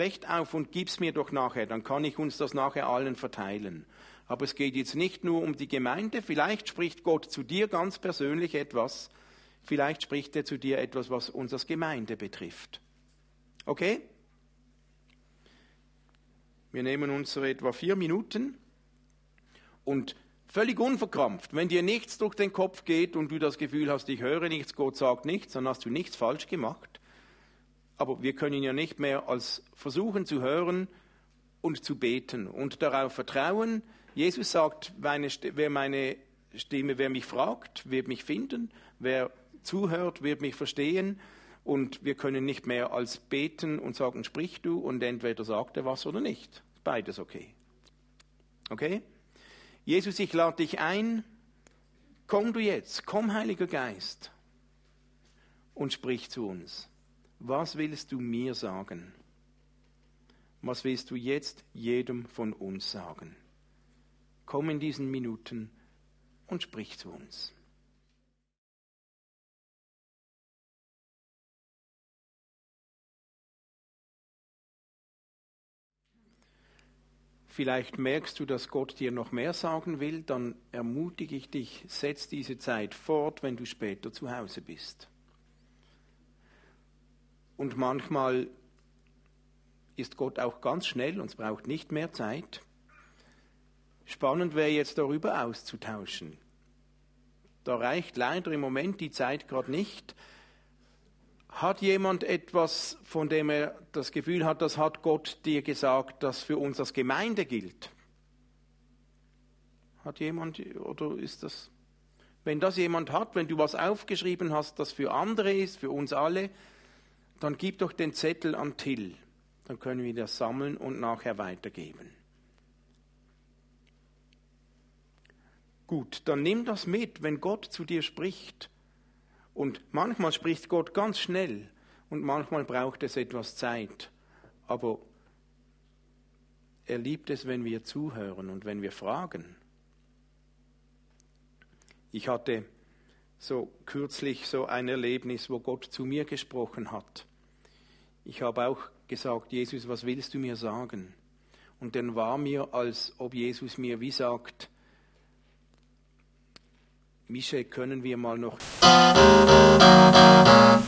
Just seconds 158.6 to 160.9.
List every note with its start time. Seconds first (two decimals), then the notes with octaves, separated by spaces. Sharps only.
158.82 F3 B3 F4 B4 D#5
159.15 D#2 D#3 G#3
159.47 D#2 D#3 G#3
159.80 F#2 D#3 A#3 D#4
160.13 F#2 D#3 A#3 D#4
160.46 A#2 G#3 C#4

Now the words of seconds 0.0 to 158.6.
recht auf und gib's mir doch nachher, dann kann ich uns das nachher allen verteilen. Aber es geht jetzt nicht nur um die Gemeinde, vielleicht spricht Gott zu dir ganz persönlich etwas, vielleicht spricht er zu dir etwas, was uns als Gemeinde betrifft. Okay? Wir nehmen unsere etwa vier Minuten und völlig unverkrampft, wenn dir nichts durch den Kopf geht und du das Gefühl hast, ich höre nichts, Gott sagt nichts, dann hast du nichts falsch gemacht. Aber wir können ja nicht mehr als versuchen zu hören und zu beten und darauf vertrauen. Jesus sagt, meine, wer meine Stimme, wer mich fragt, wird mich finden, wer zuhört, wird mich verstehen. Und wir können nicht mehr als beten und sagen, sprich du, und entweder sagt er was oder nicht. Beides okay. Okay? Jesus, ich lade dich ein, komm du jetzt, komm Heiliger Geist und sprich zu uns. Was willst du mir sagen? Was willst du jetzt jedem von uns sagen? Komm in diesen Minuten und sprich zu uns. Vielleicht merkst du, dass Gott dir noch mehr sagen will, dann ermutige ich dich, setz diese Zeit fort, wenn du später zu Hause bist. Und manchmal ist Gott auch ganz schnell und es braucht nicht mehr Zeit. Spannend wäre jetzt darüber auszutauschen. Da reicht leider im Moment die Zeit gerade nicht. Hat jemand etwas, von dem er das Gefühl hat, das hat Gott dir gesagt, das für uns als Gemeinde gilt? Hat jemand, oder ist das, wenn das jemand hat, wenn du was aufgeschrieben hast, das für andere ist, für uns alle, dann gib doch den Zettel an Till. Dann können wir das sammeln und nachher weitergeben. Gut, dann nimm das mit, wenn Gott zu dir spricht. Und manchmal spricht Gott ganz schnell und manchmal braucht es etwas Zeit. Aber er liebt es, wenn wir zuhören und wenn wir fragen. Ich hatte so kürzlich so ein Erlebnis, wo Gott zu mir gesprochen hat. Ich habe auch gesagt, Jesus, was willst du mir sagen? Und dann war mir, als ob Jesus mir wie sagt, Mische, können wir mal noch